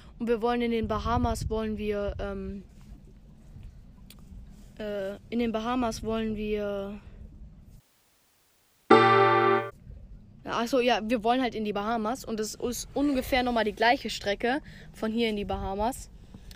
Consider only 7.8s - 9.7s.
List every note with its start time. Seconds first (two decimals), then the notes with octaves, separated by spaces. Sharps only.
8.90 A#2 G4 A4